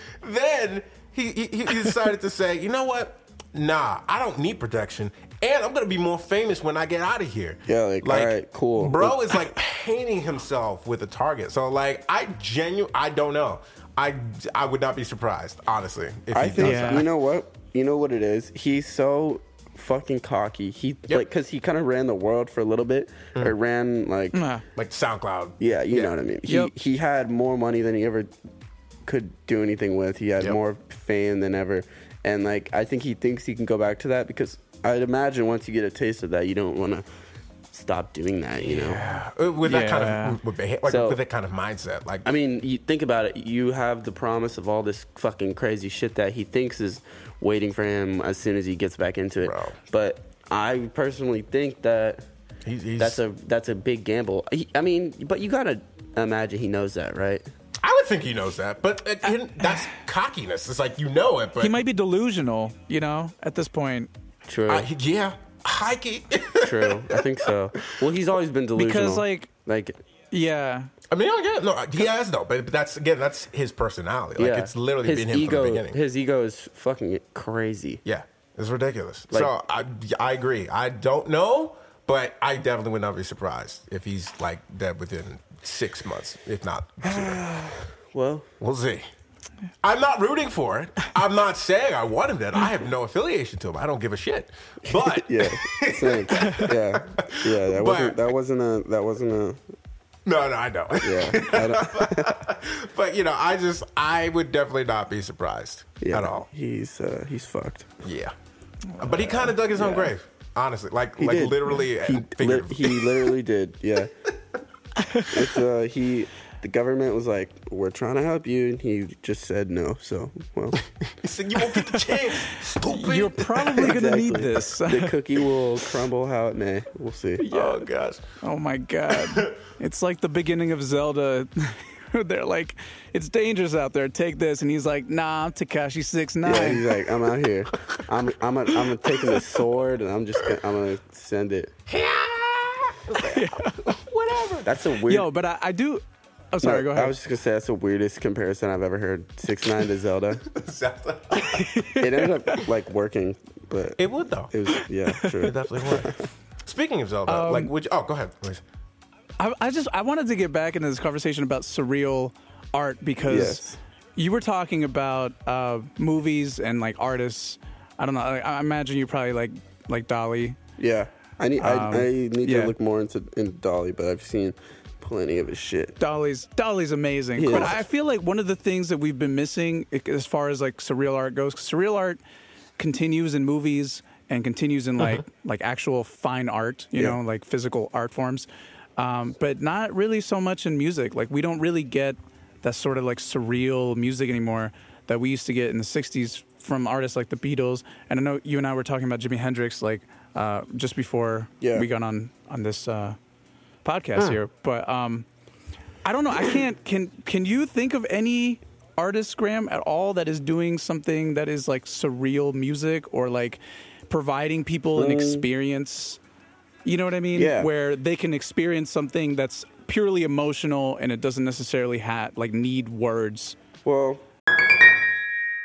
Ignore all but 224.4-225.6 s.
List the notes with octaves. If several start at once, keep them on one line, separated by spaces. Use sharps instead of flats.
G#6
C#7
D7
A#6